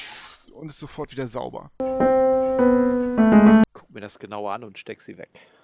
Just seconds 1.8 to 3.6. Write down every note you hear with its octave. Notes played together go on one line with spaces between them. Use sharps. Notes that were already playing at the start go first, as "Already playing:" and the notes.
Already playing: C4
C4
B3
A3
G#3
A3